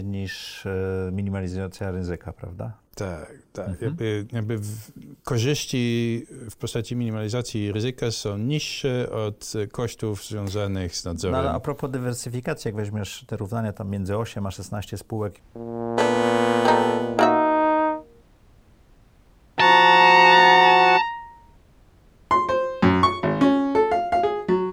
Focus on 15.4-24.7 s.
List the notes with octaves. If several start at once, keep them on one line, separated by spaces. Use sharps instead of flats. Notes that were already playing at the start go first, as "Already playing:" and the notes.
A#2
A3 B3 D4
G3 D#4 A4
A#3 D#4 F#4 E5
F3 F#4 F#5 A5 A#5
C6
C5
F#2
C#6
G#1
C#4
A4
F5
F5
G#4
F#3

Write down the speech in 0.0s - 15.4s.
niż e, minimalizacja ryzyka, prawda? Tak, tak. Mhm. Jakby, jakby korzyści w postaci minimalizacji ryzyka są niższe od kosztów związanych z nadzorem. No, ale a propos dywersyfikacji, jak weźmiesz te równania tam między 8 a 16 spółek,